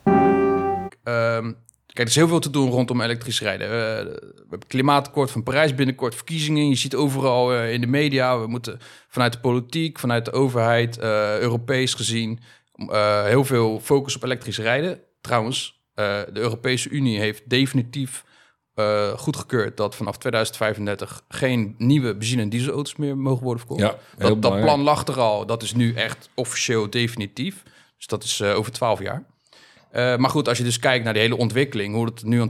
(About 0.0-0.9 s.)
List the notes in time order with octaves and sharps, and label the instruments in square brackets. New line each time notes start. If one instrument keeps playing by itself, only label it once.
[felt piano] F#2 [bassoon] G4